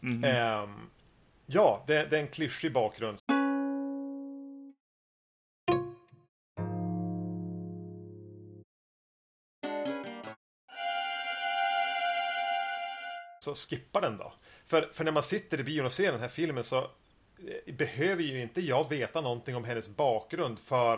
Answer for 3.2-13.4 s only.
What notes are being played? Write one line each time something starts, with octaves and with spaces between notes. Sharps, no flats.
C#4 B4
F4 C#5
G#2 F3
G#3 D4 F#4
C#4 G#4 B4
G3 A#3
A2 C#5
F5 G5 F6 F#6